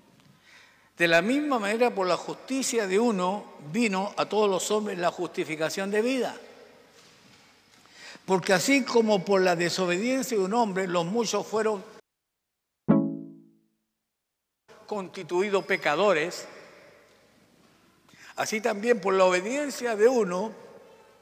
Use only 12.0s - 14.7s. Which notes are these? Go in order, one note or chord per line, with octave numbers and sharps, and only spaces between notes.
E3 G#3 A3 C#4 E4